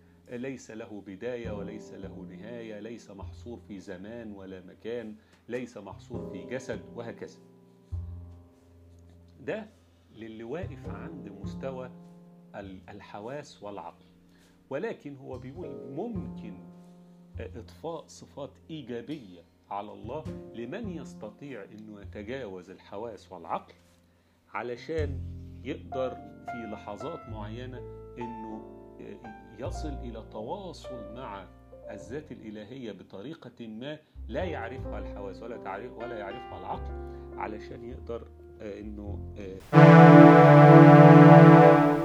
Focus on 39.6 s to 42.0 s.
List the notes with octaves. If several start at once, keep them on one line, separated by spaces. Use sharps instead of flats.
D3 E3